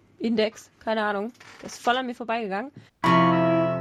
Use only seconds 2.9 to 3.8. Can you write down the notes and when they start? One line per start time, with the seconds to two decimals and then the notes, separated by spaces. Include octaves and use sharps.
3.04 F2 C3 C#4 E4 B5 C#6
3.32 E5